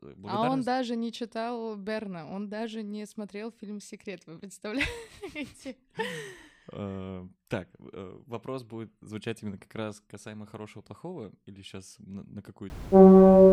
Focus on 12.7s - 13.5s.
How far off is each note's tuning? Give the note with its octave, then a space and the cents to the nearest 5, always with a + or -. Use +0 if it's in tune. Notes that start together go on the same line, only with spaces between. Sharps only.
F#3 +45